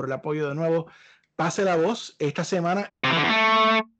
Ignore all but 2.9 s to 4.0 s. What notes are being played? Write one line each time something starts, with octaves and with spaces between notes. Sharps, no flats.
C3
E3
D3
E2
A3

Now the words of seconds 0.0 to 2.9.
el apoyo de nuevo. Pase la voz. Esta semana